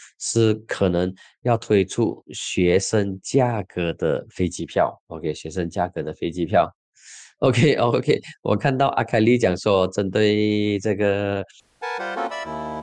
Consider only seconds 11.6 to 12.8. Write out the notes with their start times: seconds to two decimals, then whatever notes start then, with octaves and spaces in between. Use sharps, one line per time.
11.82 A#4 B4 F#5 G#5 A5
11.99 G3 F4 G4 C5 F#5
12.16 A#3 C4 C#4 F4 F#4 A4
12.31 D5 E5 B5 E6
12.45 D#2 E4